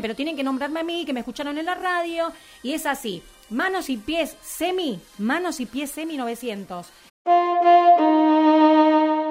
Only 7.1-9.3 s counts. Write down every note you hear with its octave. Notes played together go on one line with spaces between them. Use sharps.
F4
F4
D#4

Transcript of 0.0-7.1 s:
Pero tienen que nombrarme a mí, que me escucharon en la radio, y es así. Manos y pies semi, manos y pies semi 900.